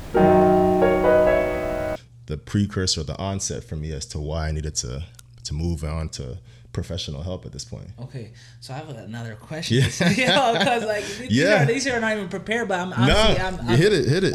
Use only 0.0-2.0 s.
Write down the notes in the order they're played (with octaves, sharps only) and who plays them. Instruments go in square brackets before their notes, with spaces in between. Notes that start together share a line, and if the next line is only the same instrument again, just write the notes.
[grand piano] F#2 D#3 F#3 A#4
A#4 C#5
B4 D#5
C#5 E5